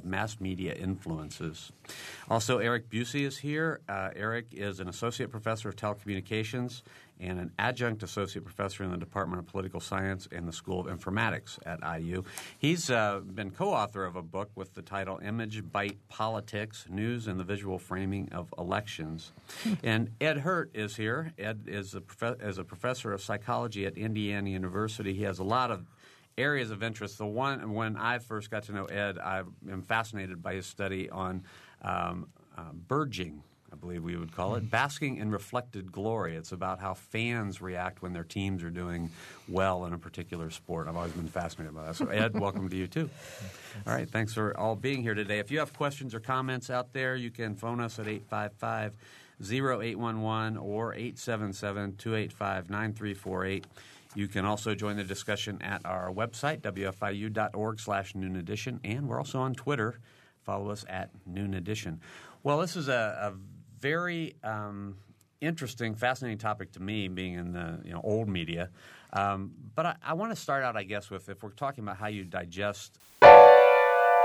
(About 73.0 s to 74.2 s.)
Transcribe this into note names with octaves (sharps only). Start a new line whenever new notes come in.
B4 C#5 D5 F5 F#5 A5